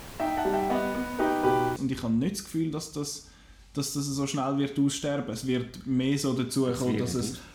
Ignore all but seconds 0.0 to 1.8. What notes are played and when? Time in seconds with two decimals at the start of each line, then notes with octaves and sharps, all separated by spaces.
0.20 D#4 E5 G5
0.37 F#5 A5
0.45 G3
0.53 E5 G5
0.69 B3 D#5 F#5
0.95 B3
1.19 D#4 G4 B4
1.43 B2 G4 B4